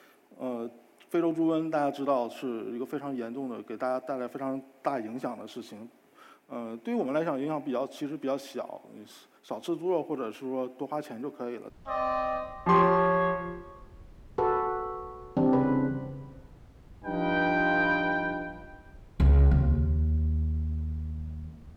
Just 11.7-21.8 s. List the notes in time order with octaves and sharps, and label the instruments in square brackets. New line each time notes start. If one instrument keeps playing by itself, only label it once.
[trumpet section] C4 D5 D#5
[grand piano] F3 G4 C6 [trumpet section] C#5
[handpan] F#4 A4 B4
E3 G3 C4 D4
C#3 B4
[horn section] G2 F3 D#4 B4 G5
[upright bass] C#2
D#2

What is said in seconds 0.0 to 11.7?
呃。非洲猪瘟，大家知道是一个非常严重的，给大家带来非常大影响的事情。呃，对于我们来讲影响比较其实比较小，少吃猪肉或者是说多花钱就可以了。